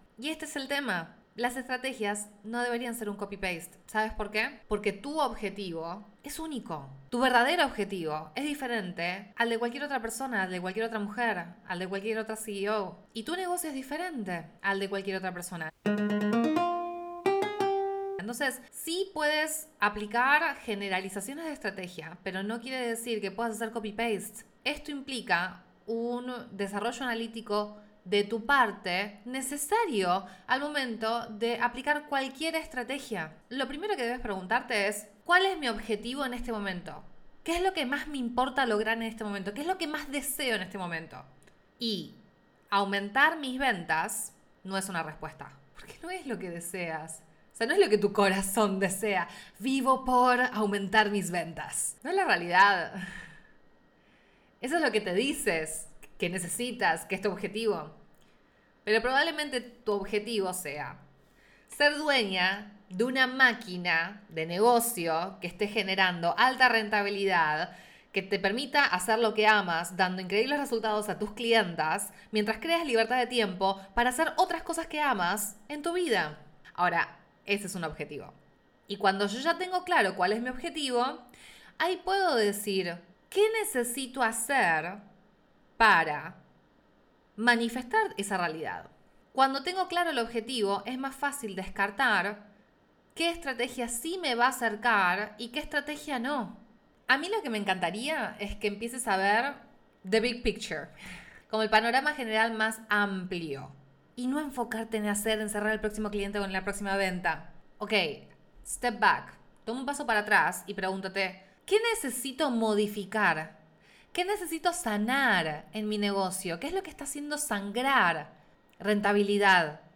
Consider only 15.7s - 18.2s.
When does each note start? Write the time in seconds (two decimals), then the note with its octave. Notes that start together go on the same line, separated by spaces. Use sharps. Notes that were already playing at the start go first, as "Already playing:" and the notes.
15.86 G#3
15.98 G#3
16.10 G#3
16.21 G#3
16.33 A#3
16.44 D#4
16.56 F4
17.26 G4
17.42 G#4
17.60 G4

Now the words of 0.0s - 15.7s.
Y este es el tema. Las estrategias no deberían ser un copy-paste. ¿Sabes por qué? Porque tu objetivo es único. Tu verdadero objetivo es diferente al de cualquier otra persona, al de cualquier otra mujer, al de cualquier otra CEO. Y tu negocio es diferente al de cualquier otra persona.